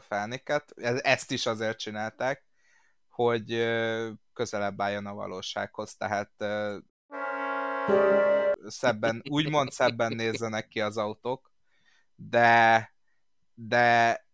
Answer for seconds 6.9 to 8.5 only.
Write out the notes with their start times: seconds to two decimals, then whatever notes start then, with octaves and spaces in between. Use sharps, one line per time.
7.13 C#4 A#4 C5 E5
7.88 G#3 G4 D5